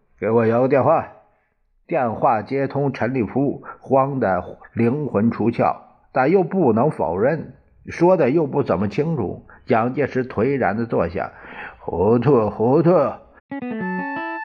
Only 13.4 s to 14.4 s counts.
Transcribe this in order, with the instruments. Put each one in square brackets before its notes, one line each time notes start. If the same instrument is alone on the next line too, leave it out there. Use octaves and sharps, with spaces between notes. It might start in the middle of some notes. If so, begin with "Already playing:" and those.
[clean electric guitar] C#4
B3
A3
[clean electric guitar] F#3 [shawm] A5
[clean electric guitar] C#4
E4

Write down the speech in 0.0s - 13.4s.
给我摇个电话。”电话接通，陈立夫慌得灵魂出窍，但又不能否认，说的又不怎么清楚。蒋介石颓然的坐下，糊涂糊涂，